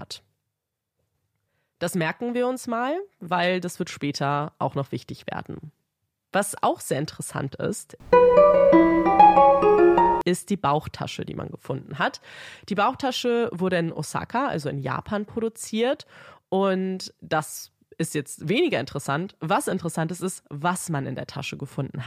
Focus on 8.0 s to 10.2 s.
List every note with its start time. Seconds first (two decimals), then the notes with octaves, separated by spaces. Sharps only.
8.13 B4
8.37 D5
8.54 C#5
8.72 E4
9.06 G4
9.19 G#5
9.36 C#5
9.62 G#4
9.78 F4
9.97 A#5